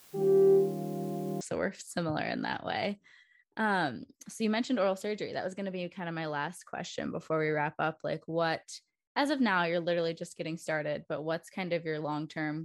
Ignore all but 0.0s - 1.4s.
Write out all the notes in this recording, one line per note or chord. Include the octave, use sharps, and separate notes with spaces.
D#3 G3 C#4 F4 G4